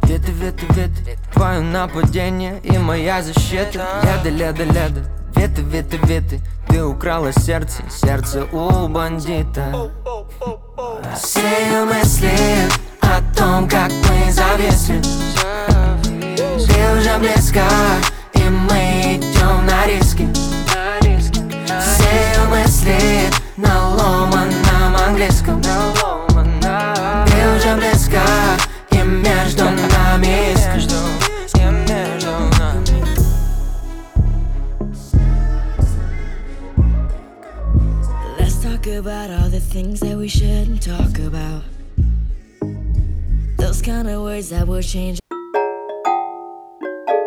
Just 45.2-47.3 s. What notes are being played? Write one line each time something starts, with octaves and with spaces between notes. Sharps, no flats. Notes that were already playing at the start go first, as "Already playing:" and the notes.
F4 E6
G#4 C#5 D#5 F#5 G#5 A#5
D#5
F4 F#5 G5 A5 D#6
D#4 F#4 C#5
G#4 A4 D5 D#5 F5 A5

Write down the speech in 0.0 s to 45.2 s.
Веты, веты, веты Твое нападение и моя защита. Леда, леда, леда Веты, веты, веты Ты украла сердце, сердце у бандита. Все мысли о том, как мы зависли. Ты уже близко, и мы идем на риски. Все мысли на ломаном английском. Ты уже близко, и между нами things that we shouldn't talk about. Those kind of words that will change